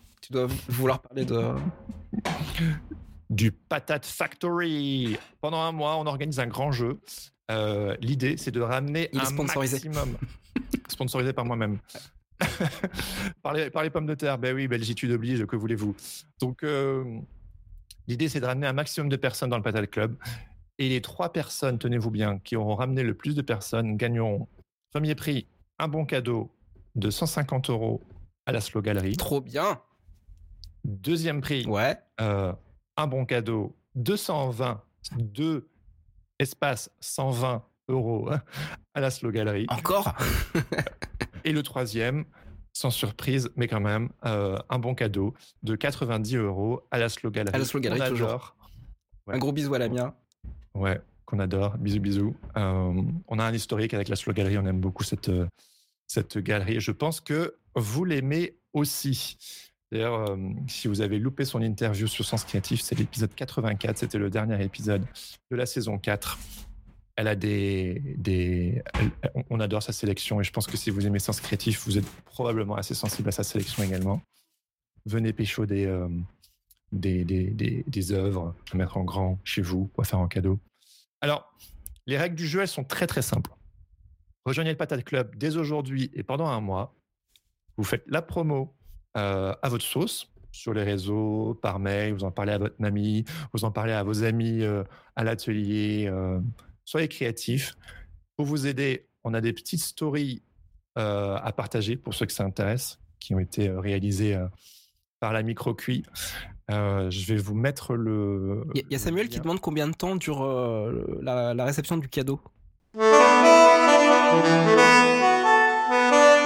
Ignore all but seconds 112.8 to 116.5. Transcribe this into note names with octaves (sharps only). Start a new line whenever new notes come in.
A3
D4
B3
E4
B3
E4
D4
D4
B3
D4
E3
E3
A3
B3
F#4
A4
B3
D4